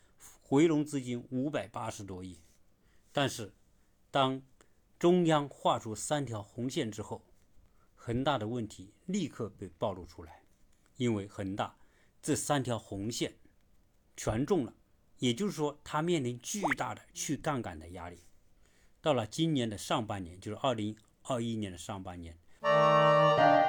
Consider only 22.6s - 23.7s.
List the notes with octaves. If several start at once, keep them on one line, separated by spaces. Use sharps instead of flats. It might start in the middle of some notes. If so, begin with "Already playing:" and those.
D#3 A3 D5 A#5
D4 D#5 F5 G5